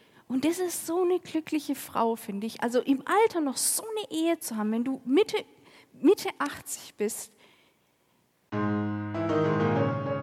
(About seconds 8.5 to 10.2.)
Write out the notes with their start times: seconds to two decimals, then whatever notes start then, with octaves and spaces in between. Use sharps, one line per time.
8.52 G#2 G#3
9.14 E3 E4
9.29 D#3 D#4
9.44 G#2 G#3
9.60 A#2 A#3
9.75 C#3 C#4
10.06 C#3 C#4